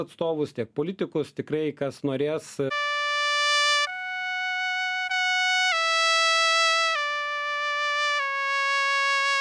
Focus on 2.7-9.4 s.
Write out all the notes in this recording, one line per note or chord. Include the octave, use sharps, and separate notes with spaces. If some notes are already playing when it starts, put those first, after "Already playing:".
Already playing: D5
F#5
F#5
E5
D5
C#5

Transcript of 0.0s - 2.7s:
atstovus tiek politikus. Tikrai kas norės